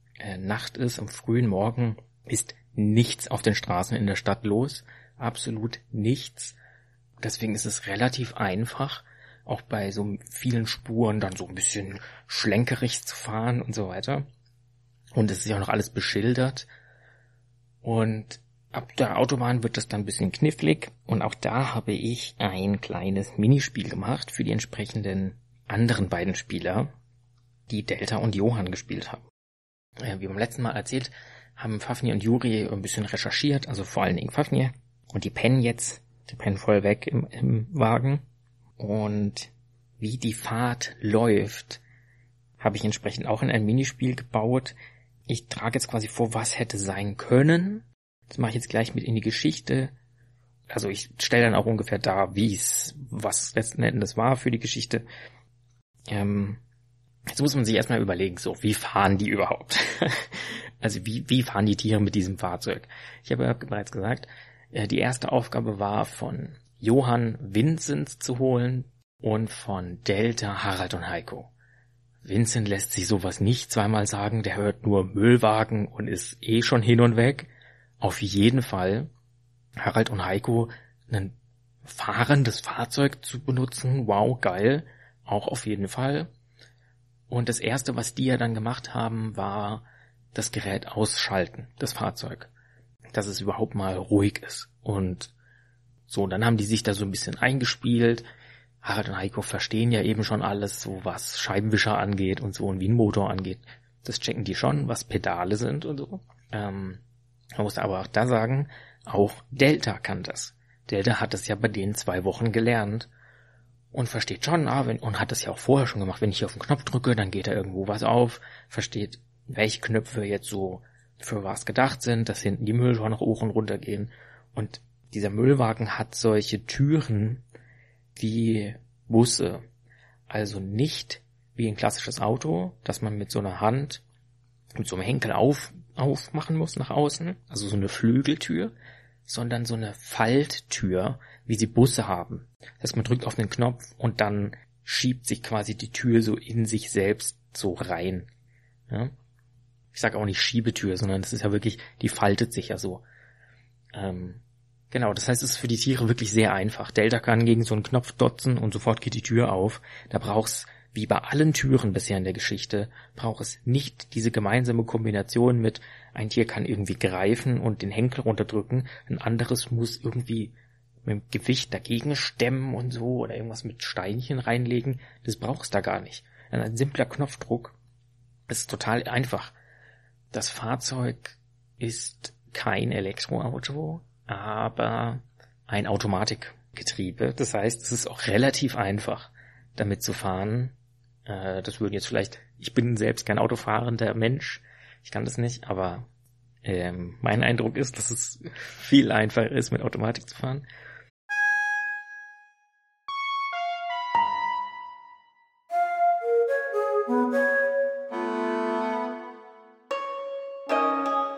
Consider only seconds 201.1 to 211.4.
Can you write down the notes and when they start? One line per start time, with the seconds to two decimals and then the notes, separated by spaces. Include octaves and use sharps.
201.30 G#5
203.08 C#6
203.53 F5
203.90 B5
204.15 A#5
205.71 F5
206.22 A#4
206.48 C#5
206.72 G#4
207.07 B3
207.32 C#5
208.12 A3 B3 F4
209.91 C#5
210.69 D#3 A#3 C#4 D#5
211.06 G#4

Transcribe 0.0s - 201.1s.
äh, Nacht ist, am frühen Morgen, ist nichts auf den Straßen in der Stadt los. Absolut nichts. Deswegen ist es relativ einfach, auch bei so vielen Spuren dann so ein bisschen schlenkerig zu fahren und so weiter. Und es ist ja auch noch alles beschildert. Und ab der Autobahn wird das dann ein bisschen knifflig. Und auch da habe ich ein kleines Minispiel gemacht für die entsprechenden anderen beiden Spieler, die Delta und Johann gespielt haben. Äh, wie beim letzten Mal erzählt, haben Fafnir und Juri ein bisschen recherchiert, also vor allen Dingen Fafnir. Und die pennen jetzt, die pennen voll weg im, im Wagen. Und wie die Fahrt läuft, habe ich entsprechend auch in ein Minispiel gebaut. Ich trage jetzt quasi vor, was hätte sein können. Das mache ich jetzt gleich mit in die Geschichte. Also ich stelle dann auch ungefähr dar, wie es, was letzten Endes war für die Geschichte. Ähm, jetzt muss man sich erstmal überlegen, so, wie fahren die überhaupt? also wie, wie fahren die Tiere mit diesem Fahrzeug? Ich habe ja bereits gesagt, äh, die erste Aufgabe war von Johann Vincent zu holen und von Delta Harald und Heiko. Vincent lässt sich sowas nicht zweimal sagen, der hört nur Müllwagen und ist eh schon hin und weg. Auf jeden Fall Harald und Heiko ein fahrendes Fahrzeug zu benutzen, wow, geil auch auf jeden Fall. Und das erste, was die ja dann gemacht haben, war das Gerät ausschalten, das Fahrzeug. Dass es überhaupt mal ruhig ist. Und so, dann haben die sich da so ein bisschen eingespielt. Harald und Heiko verstehen ja eben schon alles, so was Scheibenwischer angeht und so und wie ein Motor angeht. Das checken die schon, was Pedale sind und so. Ähm, man muss aber auch da sagen, auch Delta kann das. Delta hat es ja bei denen zwei Wochen gelernt und versteht schon, ah, wenn, und hat das ja auch vorher schon gemacht, wenn ich hier auf den Knopf drücke, dann geht da irgendwo was auf, versteht, welche Knöpfe jetzt so für was gedacht sind, dass hinten die Mülltonne hoch und runter gehen. Und dieser Müllwagen hat solche Türen wie Busse. Also nicht wie ein klassisches Auto, dass man mit so einer Hand, mit so einem Henkel auf, aufmachen muss nach außen, also so eine Flügeltür, sondern so eine Falttür, wie sie Busse haben. Das heißt, man drückt auf den Knopf und dann schiebt sich quasi die Tür so in sich selbst so rein. Ja? Ich sage auch nicht Schiebetür, sondern das ist ja wirklich, die faltet sich ja so. Ähm, genau, das heißt, es ist für die Tiere wirklich sehr einfach. Delta kann gegen so einen Knopf dotzen und sofort geht die Tür auf. Da braucht's wie bei allen Türen bisher in der Geschichte, braucht es nicht diese gemeinsame Kombination mit ein Tier kann irgendwie greifen und den Henkel runterdrücken, ein anderes muss irgendwie mit dem Gewicht dagegen stemmen und so oder irgendwas mit Steinchen reinlegen. Das brauchst da gar nicht. Ein simpler Knopfdruck ist total einfach. Das Fahrzeug ist kein Elektroauto, aber ein Automatikgetriebe. Das heißt, es ist auch relativ einfach, damit zu fahren. Äh, das würden jetzt vielleicht, ich bin selbst kein autofahrender Mensch, ich kann das nicht, aber ähm, mein Eindruck ist, dass es viel einfacher ist, mit Automatik zu fahren,